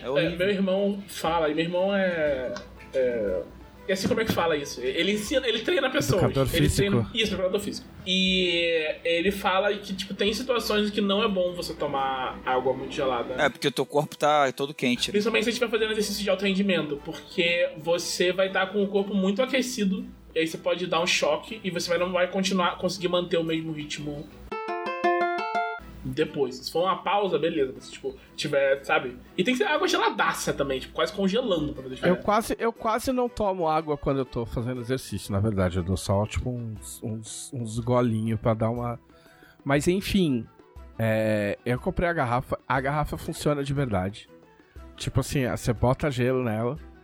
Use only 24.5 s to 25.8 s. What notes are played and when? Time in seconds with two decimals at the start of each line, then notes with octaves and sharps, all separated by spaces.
24.52 A4
24.68 F4
24.86 C5
25.04 F4
25.21 F5
25.38 A4
25.55 F5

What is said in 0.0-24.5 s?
é é, meu irmão fala, e meu irmão é. é e assim como é que fala isso? Ele ensina, ele treina pessoas. Educador ele físico. treina. Isso, educador físico. E ele fala que, tipo, tem situações que não é bom você tomar água muito gelada. É, porque o teu corpo tá todo quente. Principalmente se você estiver fazendo exercício de alto rendimento, porque você vai estar com o corpo muito aquecido, e aí você pode dar um choque e você vai, não vai continuar conseguir manter o mesmo ritmo